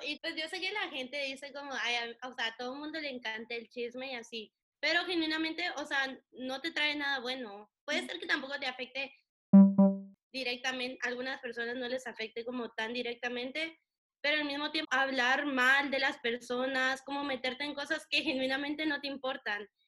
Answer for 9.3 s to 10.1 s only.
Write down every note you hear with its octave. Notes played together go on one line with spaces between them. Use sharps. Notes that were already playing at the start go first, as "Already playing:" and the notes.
G3
G3